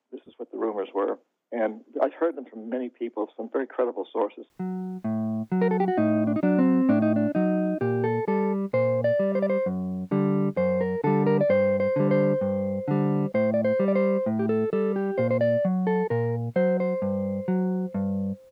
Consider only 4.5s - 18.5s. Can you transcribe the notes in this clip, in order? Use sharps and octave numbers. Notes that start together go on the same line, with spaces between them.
F#3
A2
F#3
A#4
A4
G4
F#4
A2 D#4
D4
D#4
F#3 D4
C4
A2 D4
D#4
D4
F#3 D#4
A#2 G4
A4
G3 A4
A#2 C5
D5
G3
C5
D5
C5
F#2
D3 G3
F#2 C5
A#4
D3 G3 A4
A#4
D5
G2 C5
C5
D3 G3
C5
G2
D3 G3
A2 C5
D5
C5
G3
D5
C5
A2
G4
A4
G3 A4
G4
A#2 C5
C5
D5
F#3
A4
A#2 A#4
F#3 C5
C5
G2
F#3
G2